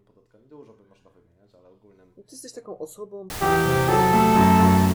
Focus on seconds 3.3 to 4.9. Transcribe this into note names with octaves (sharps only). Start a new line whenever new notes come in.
E2 G4
C3
F#3 A4
A3
F#2
F#2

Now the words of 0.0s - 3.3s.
podatkami. Dużo by można wymieniać, ale ogólnym No, Ty jesteś taką osobą,